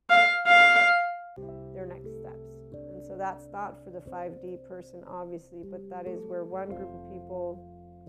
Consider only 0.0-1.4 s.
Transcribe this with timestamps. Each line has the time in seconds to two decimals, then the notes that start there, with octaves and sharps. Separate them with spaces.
0.10 F5
0.47 F5